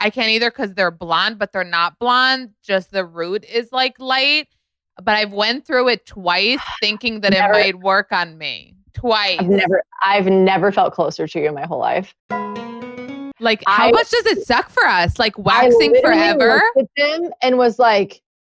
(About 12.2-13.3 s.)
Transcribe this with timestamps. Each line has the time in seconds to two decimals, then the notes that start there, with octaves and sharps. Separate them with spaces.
12.30 G#3 B4 F5 B5
12.56 A#3
12.82 B3
12.97 B3
13.08 C#4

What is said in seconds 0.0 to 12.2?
I can't either because they're blonde, but they're not blonde. Just the root is like light. But I've went through it twice, thinking that Never- it might work on me. Twice. I've never, I've never felt closer to you in my whole life.